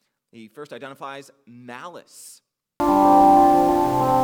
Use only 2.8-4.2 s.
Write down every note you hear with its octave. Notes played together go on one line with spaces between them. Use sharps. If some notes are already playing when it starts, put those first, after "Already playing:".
Already playing: D4 F4
G3
C4
F3
F4
F3
F3
C3
C4